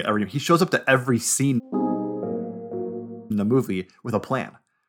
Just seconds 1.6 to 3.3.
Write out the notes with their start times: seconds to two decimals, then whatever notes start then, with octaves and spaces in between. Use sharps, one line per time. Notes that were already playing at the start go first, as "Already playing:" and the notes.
Already playing: C4
1.72 B2 G3 C4 D#4 G#4
2.23 A2 F#3 A#3
2.72 A2 F#3 A#3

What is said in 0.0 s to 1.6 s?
at every. He shows up to every scene